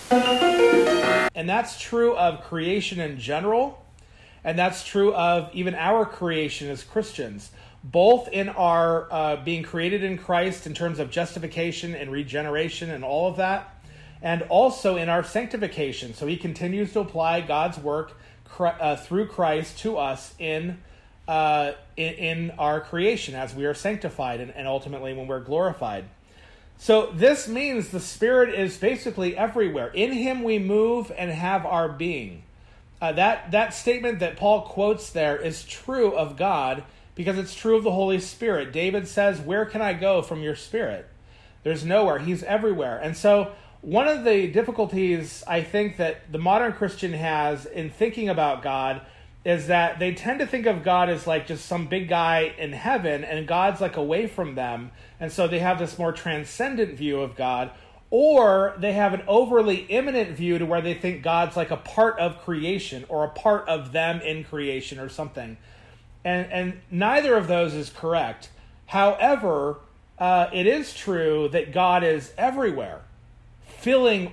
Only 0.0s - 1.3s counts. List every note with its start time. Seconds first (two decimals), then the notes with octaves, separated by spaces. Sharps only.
0.11 B3
0.25 F7
0.41 F4
0.59 A#4
0.72 F3
0.86 D#5
1.03 B1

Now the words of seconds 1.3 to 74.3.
And that's true of creation in general, and that's true of even our creation as Christians both in our uh, being created in Christ in terms of justification and regeneration and all of that, and also in our sanctification. So he continues to apply God's work uh, through Christ to us in, uh, in, in our creation as we are sanctified and, and ultimately when we're glorified. So this means the Spirit is basically everywhere. In Him we move and have our being. uh, that that statement that Paul quotes there is true of God because it's true of the Holy Spirit. David says, "Where can I go from your Spirit?" There's nowhere. He's everywhere, and so one of the difficulties I think that the modern Christian has in thinking about God is that they tend to think of God as like just some big guy in heaven and God's like away from them. And so they have this more transcendent view of God. Or they have an overly immanent view to where they think God's like a part of creation or a part of them in creation or something. And, and neither of those is correct. However, uh, it is true that God is everywhere, filling